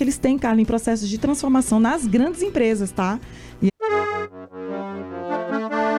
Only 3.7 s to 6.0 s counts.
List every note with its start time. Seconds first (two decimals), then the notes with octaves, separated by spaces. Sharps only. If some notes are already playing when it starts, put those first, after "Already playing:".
3.82 A4
3.88 F#2 G#4
4.08 F#2
4.28 F#2
4.48 F#2
4.68 G3
4.89 F#2
5.10 F3
5.29 A3 D4
5.50 A3 C#4
5.70 A3 D4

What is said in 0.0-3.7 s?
eles têm, Carla, em processos de transformação nas grandes empresas, tá? E